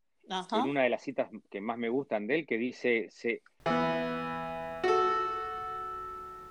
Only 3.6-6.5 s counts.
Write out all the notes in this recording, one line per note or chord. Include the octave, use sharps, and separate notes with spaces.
E3 B3
F#4 A4